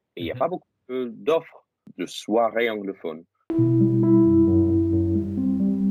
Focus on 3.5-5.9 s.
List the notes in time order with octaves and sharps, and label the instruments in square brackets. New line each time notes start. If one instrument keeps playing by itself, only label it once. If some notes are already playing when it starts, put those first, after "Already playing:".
Already playing: [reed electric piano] E4
B2
G3
E4
F#2
F#2
F#2
F#2
G3
C4
G3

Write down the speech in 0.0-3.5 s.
et il n'y a mhm. pas beaucoup d'offres de soirées anglophones.